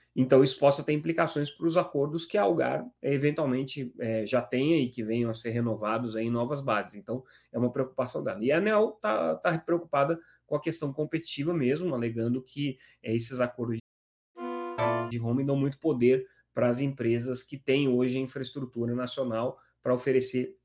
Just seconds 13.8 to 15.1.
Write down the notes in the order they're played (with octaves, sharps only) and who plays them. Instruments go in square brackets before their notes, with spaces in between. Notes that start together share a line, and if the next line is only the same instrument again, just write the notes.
[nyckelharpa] B3 [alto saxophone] F4
[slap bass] A#2 [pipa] E4 A4 D5 [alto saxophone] F4